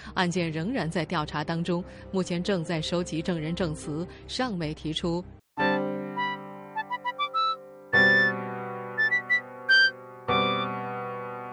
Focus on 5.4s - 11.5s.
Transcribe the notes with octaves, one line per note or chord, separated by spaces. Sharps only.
D3 G3 C4 A5
B5
A5
B5
B5
D6
E6
B2 G3 C4 F#4 A6
A6
B6
B6
G6
B2 G3 C4 D6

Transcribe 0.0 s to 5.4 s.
案件仍然在调查当中，目前正在收集证人证词，尚未提出